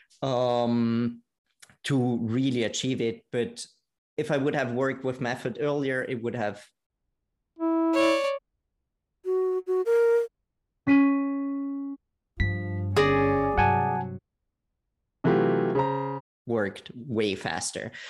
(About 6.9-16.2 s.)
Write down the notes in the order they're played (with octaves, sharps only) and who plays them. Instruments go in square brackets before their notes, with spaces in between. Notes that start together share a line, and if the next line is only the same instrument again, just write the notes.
[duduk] E4
[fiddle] C#5 D5
[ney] F#4
F#4
A#4
[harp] C#4 B6 D#7
[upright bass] G2 [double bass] F3 [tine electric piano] B6
[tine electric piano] G1 A#6 [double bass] C#4 [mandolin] G#4 D5
[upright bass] G2 [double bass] C3 F#3 [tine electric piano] F#5 G#5 A5
[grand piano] C3 E3 F#3 A3 F4 G4
C#3 C5 A#5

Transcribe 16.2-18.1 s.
worked way faster.